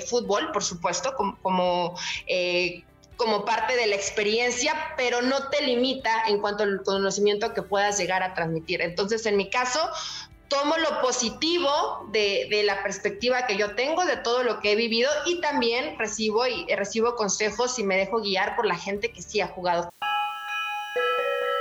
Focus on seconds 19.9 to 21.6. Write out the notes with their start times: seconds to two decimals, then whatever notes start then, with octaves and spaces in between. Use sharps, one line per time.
20.02 G#5 E6 G#6 D#7 F#7
20.48 E6 G#6 D#7 F#7
20.95 B4 E6 G#6 B6 F#7
21.18 C#5
21.42 C#5 E6 G#6 B6